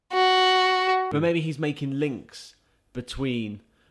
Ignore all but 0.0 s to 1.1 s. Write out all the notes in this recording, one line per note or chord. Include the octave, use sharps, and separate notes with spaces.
F#4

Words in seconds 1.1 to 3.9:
But maybe he's making links between